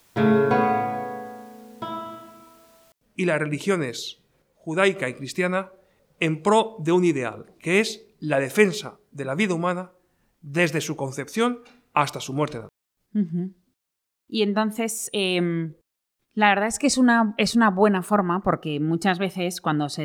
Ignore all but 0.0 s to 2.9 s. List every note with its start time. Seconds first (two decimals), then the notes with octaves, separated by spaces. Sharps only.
0.16 A2 C#3 A3
0.51 B3 C#5 F5
1.82 E4